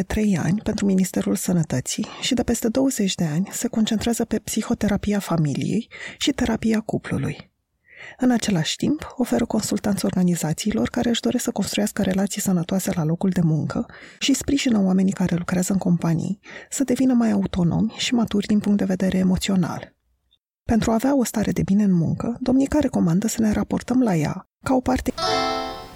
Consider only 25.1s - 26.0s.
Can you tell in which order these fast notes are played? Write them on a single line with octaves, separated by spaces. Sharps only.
E4 F#4 A4 C4